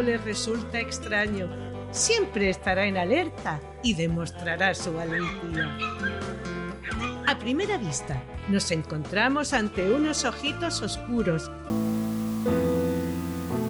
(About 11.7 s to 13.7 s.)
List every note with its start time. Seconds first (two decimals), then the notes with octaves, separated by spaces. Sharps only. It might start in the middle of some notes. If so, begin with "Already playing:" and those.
Already playing: A1 A2 E3
12.46 F2 E3 B3
13.50 B2 A3